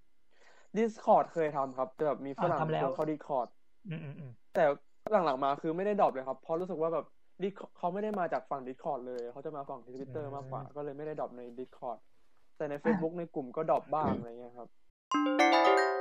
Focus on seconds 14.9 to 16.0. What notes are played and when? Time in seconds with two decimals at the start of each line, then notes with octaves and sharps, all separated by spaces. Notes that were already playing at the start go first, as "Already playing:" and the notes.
15.11 D4 C6
15.26 C5
15.39 E4 D5 F#5 D6 C7 C#7
15.52 C5 E5 G#5 B5 D#6 A6
15.64 G4 C5 C#5 F#5 D#6
15.77 G6 A#6